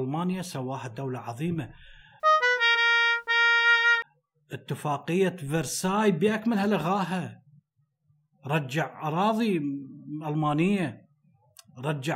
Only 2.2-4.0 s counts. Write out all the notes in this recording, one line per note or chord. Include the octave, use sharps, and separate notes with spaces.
D#5
B4
A#4
A#4
A#4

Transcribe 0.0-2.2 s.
ألمانيا سواها دولة عظيمة.